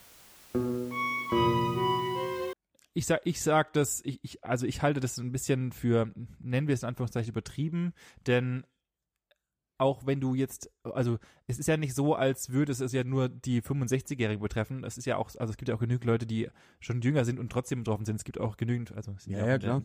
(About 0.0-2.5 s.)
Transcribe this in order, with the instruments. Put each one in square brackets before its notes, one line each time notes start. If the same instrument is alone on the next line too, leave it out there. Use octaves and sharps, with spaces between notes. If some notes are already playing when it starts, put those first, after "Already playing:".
[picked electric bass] B2
[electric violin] C#6
[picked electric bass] F1 A#2 [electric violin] B5 D#6
[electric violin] F#4 B5
F#4 C5